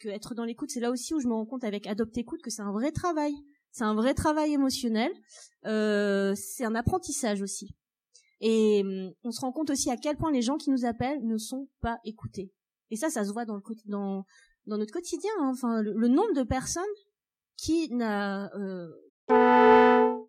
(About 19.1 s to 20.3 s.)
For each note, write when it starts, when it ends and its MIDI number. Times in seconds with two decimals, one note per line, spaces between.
19.31 20.19 59
19.31 20.19 69